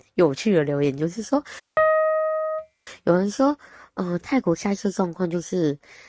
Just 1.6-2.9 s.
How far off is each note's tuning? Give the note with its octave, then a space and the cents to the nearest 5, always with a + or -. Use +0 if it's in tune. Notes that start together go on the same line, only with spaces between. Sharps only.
D#5 +15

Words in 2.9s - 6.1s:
有人说，呃，泰国塞车状况就是。